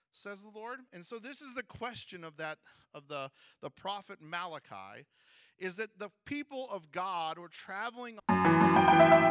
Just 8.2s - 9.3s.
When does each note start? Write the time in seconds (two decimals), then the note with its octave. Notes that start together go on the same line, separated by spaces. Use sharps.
8.29 F#2
8.45 E3
8.61 F#2
8.75 F#2 G5
8.88 G5
8.92 E3
8.99 E5
9.11 E5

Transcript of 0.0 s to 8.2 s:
says the Lord. And so this is the question of that of the, the prophet Malachi is that the people of God were traveling